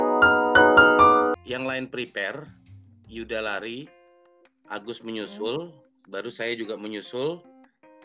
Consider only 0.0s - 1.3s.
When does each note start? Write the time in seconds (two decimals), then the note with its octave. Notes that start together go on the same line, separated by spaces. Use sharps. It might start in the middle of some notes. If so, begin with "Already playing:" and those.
Already playing: F#3 B3 D#4 G#4
0.22 F6
0.55 F#3 B3 D#4 G#4 F#6
0.77 F6
0.99 D6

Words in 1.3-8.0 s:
yang lain prepare, Yuda lari, Agus menyusul, hmm. baru saya juga menyusul.